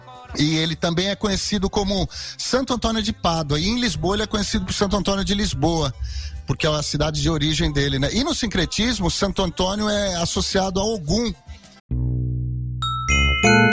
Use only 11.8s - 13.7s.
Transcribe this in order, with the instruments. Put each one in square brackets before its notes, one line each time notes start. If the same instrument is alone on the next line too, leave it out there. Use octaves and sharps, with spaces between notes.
[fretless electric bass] B1
[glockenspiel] E6
[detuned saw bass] C#2 [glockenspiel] C7 D#7 F#7
[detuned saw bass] A#2 [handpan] G#3 A4 F5 [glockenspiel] F#6 C#7 D#7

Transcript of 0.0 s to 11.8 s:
E ele também é conhecido como Santo Antônio de Pádua. E em Lisboa ele é conhecido por Santo Antônio de Lisboa, porque é a cidade de origem dele, né? E no sincretismo, Santo Antônio é associado a Ogum